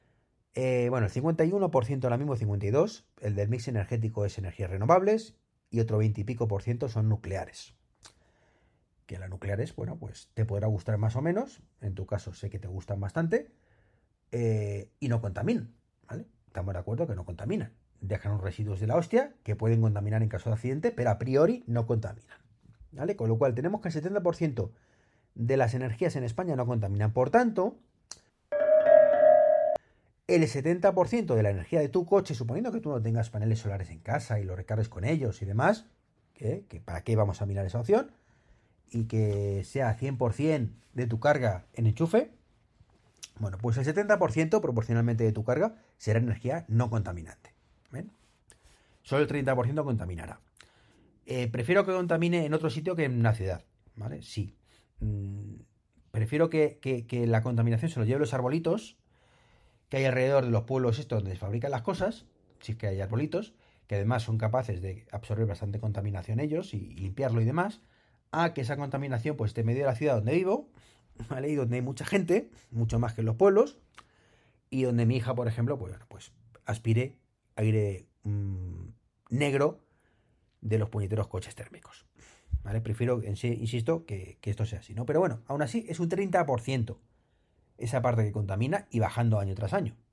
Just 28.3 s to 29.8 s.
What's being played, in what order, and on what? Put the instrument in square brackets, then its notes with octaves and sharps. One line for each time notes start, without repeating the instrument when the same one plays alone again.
[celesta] D5
D#5
D#5
D5 E5
D#5 F5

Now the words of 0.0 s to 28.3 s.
Eh, bueno, el 51% ahora mismo, 52%, el del mix energético es energías renovables y otro 20 y pico por ciento son nucleares que las nucleares, bueno, pues te podrá gustar más o menos, en tu caso sé que te gustan bastante, eh, y no contaminan, ¿vale? Estamos de acuerdo que no contaminan. Dejan unos residuos de la hostia que pueden contaminar en caso de accidente, pero a priori no contaminan, ¿vale? Con lo cual tenemos que el 70% de las energías en España no contaminan. Por tanto,